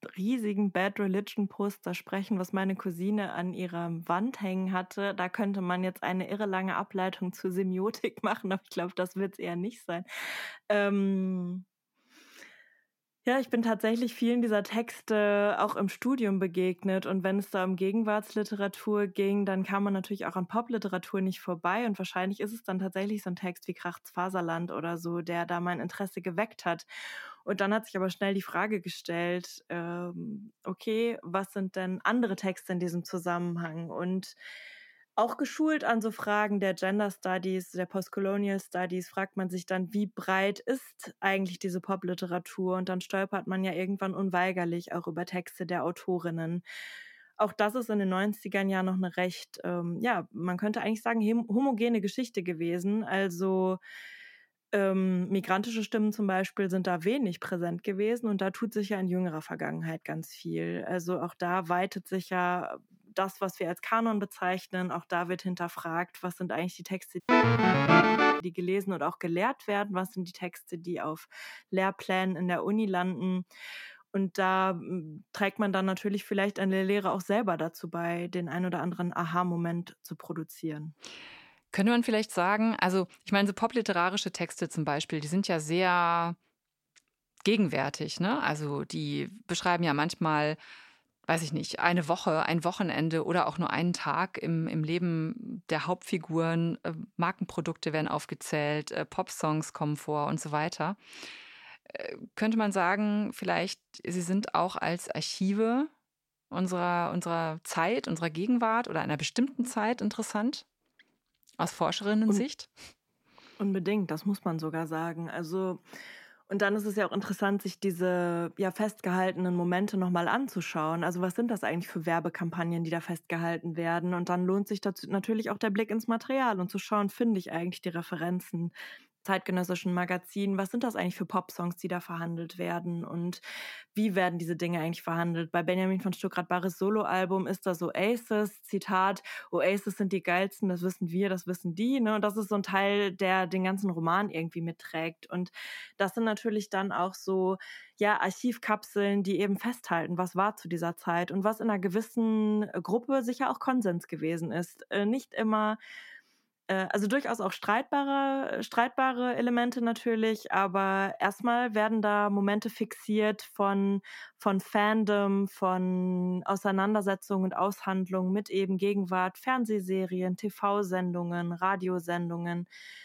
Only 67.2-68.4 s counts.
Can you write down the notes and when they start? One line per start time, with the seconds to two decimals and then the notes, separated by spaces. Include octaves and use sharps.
67.29 B3 E4 A4
67.44 A#2
67.59 F#3 A3
67.74 C#3
67.88 E3 A3 D4 F4
68.03 A3
68.18 D4 F#4 A4